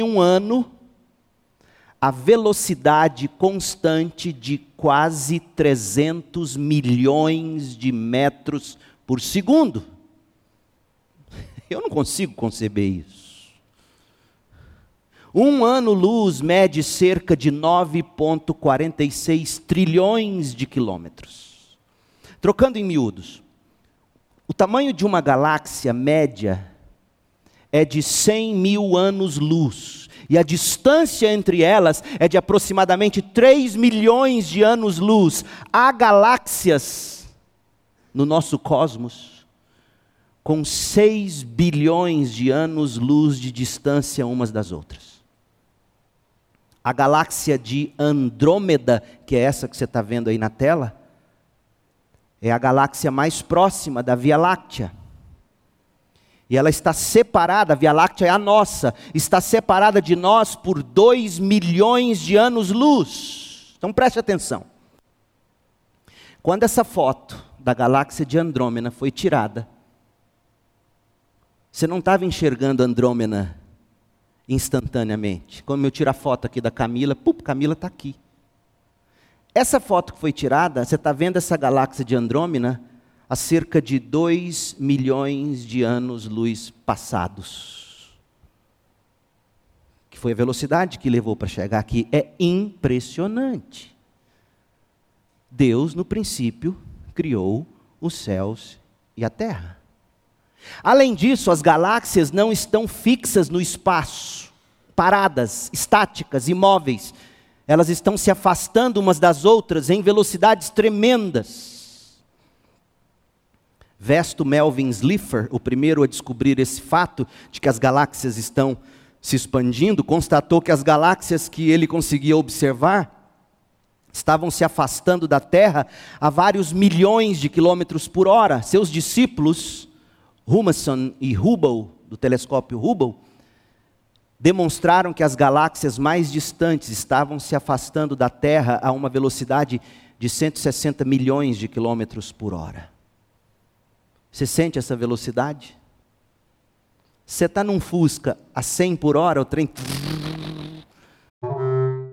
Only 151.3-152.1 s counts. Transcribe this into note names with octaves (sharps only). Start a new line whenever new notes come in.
B2
C#3
C3